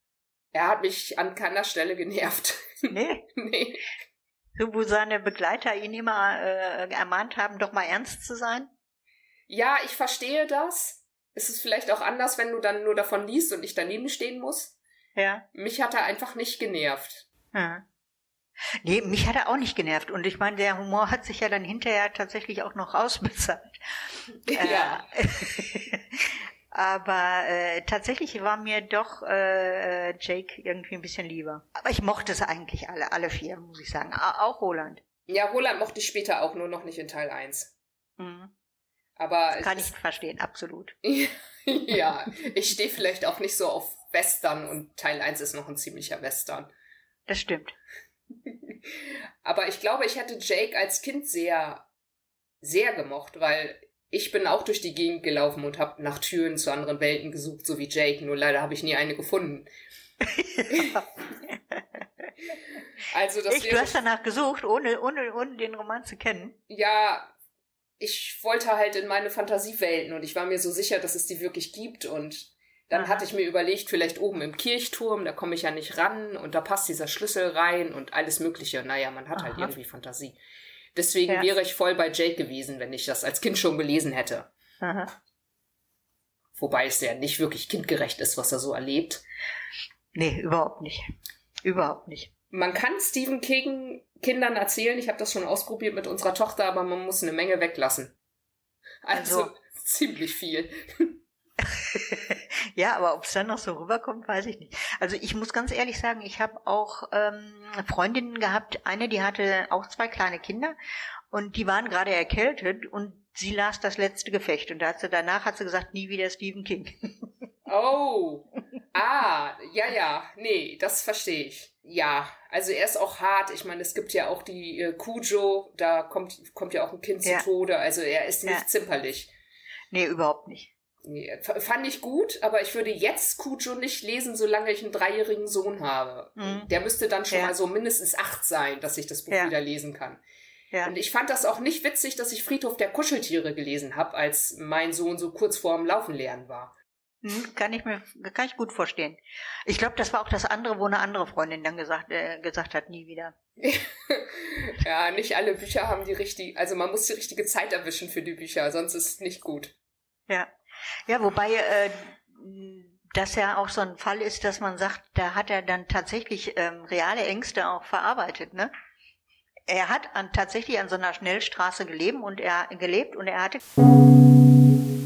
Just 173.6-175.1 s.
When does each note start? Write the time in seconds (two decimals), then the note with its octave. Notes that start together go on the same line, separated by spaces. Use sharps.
173.78 C#3 B3